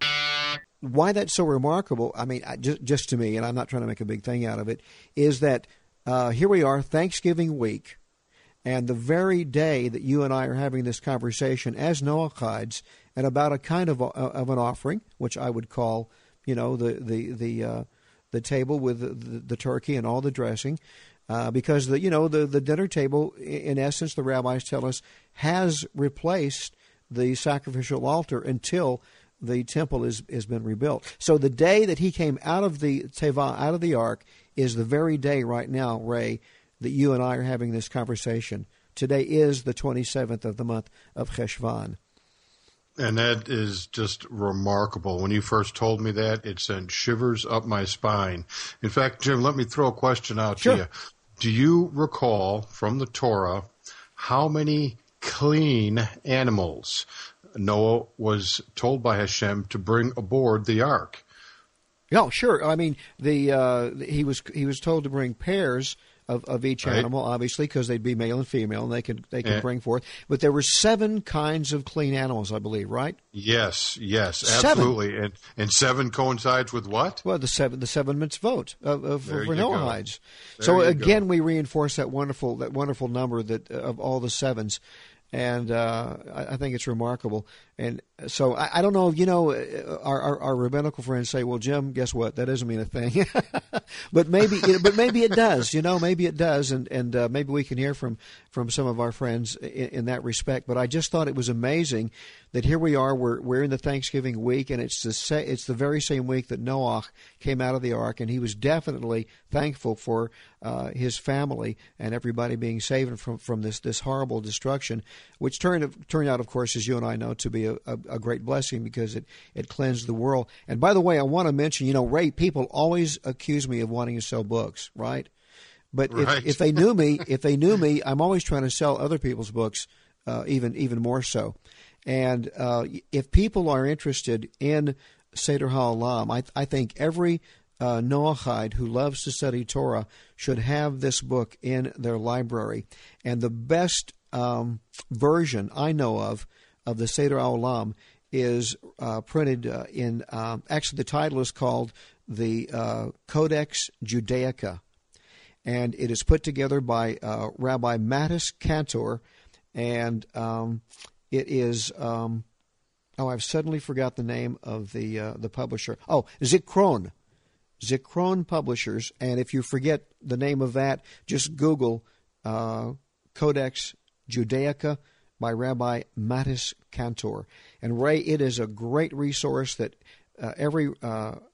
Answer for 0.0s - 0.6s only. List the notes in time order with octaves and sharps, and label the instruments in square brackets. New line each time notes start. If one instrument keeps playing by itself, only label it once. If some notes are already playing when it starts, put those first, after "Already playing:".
[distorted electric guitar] D3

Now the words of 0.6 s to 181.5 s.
why that's so remarkable, I mean, just, just to me, and I'm not trying to make a big thing out of it, is that uh, here we are, Thanksgiving week, and the very day that you and I are having this conversation as Noachides, and about a kind of, a, of an offering, which I would call you know the the the uh, the table with the, the, the, turkey and all the dressing, uh, because the you know the the dinner table in essence the rabbis tell us has replaced the sacrificial altar until the temple is has been rebuilt. So the day that he came out of the teva out of the ark is the very day right now, Ray, that you and I are having this conversation. Today is the 27th of the month of Cheshvan. And that is just remarkable. When you first told me that, it sent shivers up my spine. In fact, Jim, let me throw a question out sure. to you. Do you recall from the Torah how many clean animals Noah was told by Hashem to bring aboard the ark? Yeah, sure. I mean, the uh, he was he was told to bring pairs of, of each Right. animal, obviously, because they'd be male and female, and they could they could Yeah. bring forth. But there were seven kinds of clean animals, I believe, right? Yes, yes, Seven. absolutely. And and seven coincides with what? Well, the seven the seven mitzvot of, of for. Noahides. So again, go. we reinforce that wonderful that wonderful number that of all the sevens, and uh, I, I think it's remarkable. And so I, I don't know, you know, uh, our, our our rabbinical friends say, "Well, Jim, guess what? That doesn't mean a thing." but maybe, it, but maybe it does. You know, maybe it does, and and uh, maybe we can hear from from some of our friends in, in that respect. But I just thought it was amazing that here we are. We're we're in the Thanksgiving week, and it's the sa- it's the very same week that Noah came out of the ark, and he was definitely thankful for uh, his family and everybody being saved from from this this horrible destruction, which turned turned out, of course, as you and I know, to be a, a, a great blessing because it it cleansed the world. And by the way, I want to mention, you know, Ray, people always accuse me of wanting to sell books, right? But Right. if, if they knew me, if they knew me, I'm always trying to sell other people's books, uh, even even more so. And uh, if people are interested in Seder HaOlam, I, I think every uh, Noahide who loves to study Torah should have this book in their library. And the best um, version I know of of the Seder HaOlam is uh, printed uh, in. Um, actually, the title is called the uh, Codex Judaica and it is put together by uh, Rabbi Mattis Kantor, and um, it is. Um, oh, I've suddenly forgot the name of the uh, the publisher. Oh, Zichron, Zichron Publishers. And if you forget the name of that, just Google uh, Codex Judaica by Rabbi Mattis Kantor. And Ray, it is a great resource that uh, every uh, uh,